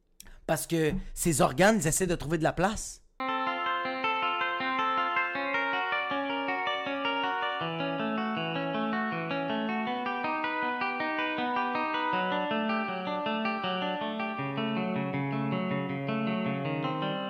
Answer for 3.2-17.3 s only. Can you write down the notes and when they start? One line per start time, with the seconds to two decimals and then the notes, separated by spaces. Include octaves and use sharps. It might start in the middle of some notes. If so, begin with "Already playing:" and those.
Already playing: C4
3.29 A4
3.47 F4
3.66 C5
3.85 C4
4.04 A4
4.22 F4
4.41 C5
4.60 C4
4.79 A4
4.98 F4
5.16 C5
5.35 C#4
5.54 A#4
5.73 F#4
5.92 D5
6.11 C#4
6.30 A#4
6.48 F#4
6.67 D5
6.86 C#4
7.05 A#4
7.24 F#4
7.42 D5
7.61 E3
7.80 C#4
8.00 A3
8.18 F#4
8.37 E3
8.56 C#4
8.74 A3
8.93 F#4
9.12 E3
9.31 C#4
9.50 A3
9.69 F#4
9.87 B3
10.06 G4
10.24 D#4
10.44 B4
10.63 B3
10.81 G4
11.00 D#4
11.19 B4
11.38 B3
11.56 G4
11.75 D#4
11.94 B4
12.13 F#3
12.32 D4
12.51 A3
12.69 G4
12.88 F#3
13.07 D4
13.26 A3
13.45 G4
13.64 F#3
13.82 D4
14.01 A3
14.20 G4
14.39 C#3
14.58 A3
14.77 F#3
14.96 C#3
15.14 C#3
15.32 A3
15.52 F#3
15.71 C#3
15.89 C#3
16.09 A3
16.27 F#3
16.46 C#3
16.65 D#3
16.84 C4
17.02 G3